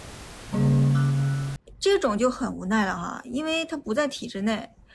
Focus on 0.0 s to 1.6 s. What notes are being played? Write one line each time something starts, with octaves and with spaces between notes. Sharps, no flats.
C#3 G3 A#3 G#4
D6 E6 F#6